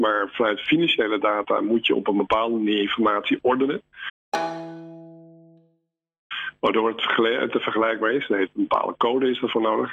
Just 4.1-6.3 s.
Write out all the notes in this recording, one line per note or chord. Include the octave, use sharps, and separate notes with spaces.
E3 G#5